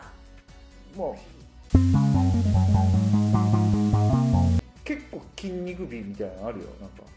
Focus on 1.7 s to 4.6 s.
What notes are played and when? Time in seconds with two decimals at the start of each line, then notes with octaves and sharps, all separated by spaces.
1.74 F#2 C4
1.94 C#3 G#3
2.14 F#2 C4
2.33 F#2 A#3
2.45 G#3
2.53 F#2 F#3
2.68 G#3
2.74 F#2
2.94 G#2 F#3
3.13 G#2 G#3
3.33 G#2 F#3
3.53 G#2 F3
3.73 G#2 G#3
3.93 G#2 G#3
4.13 C3 A#3
4.33 F2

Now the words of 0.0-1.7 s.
まあ